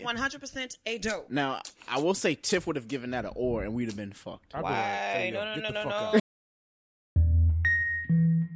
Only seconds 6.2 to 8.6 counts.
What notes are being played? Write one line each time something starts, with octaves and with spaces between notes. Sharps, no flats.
E2
A#6
E3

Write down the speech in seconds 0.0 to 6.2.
one hundred percent a dope. Now, I will say Tiff would have given that an or, and we'd have been fucked. I'd be like, Why? hey, yo, no, no, get no, the no, fuck no.